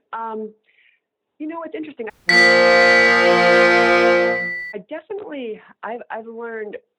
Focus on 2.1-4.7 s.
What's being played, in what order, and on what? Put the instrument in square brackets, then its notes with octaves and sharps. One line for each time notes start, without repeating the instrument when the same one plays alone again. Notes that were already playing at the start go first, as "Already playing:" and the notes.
[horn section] A#2 F3 [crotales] B6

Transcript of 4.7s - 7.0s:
I definitely I've I've learned